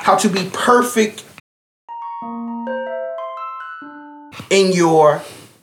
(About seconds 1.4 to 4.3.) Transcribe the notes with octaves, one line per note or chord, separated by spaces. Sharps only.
A#5
C#6
A#3
A#5
C5
E5
C6
E6
F#6
D4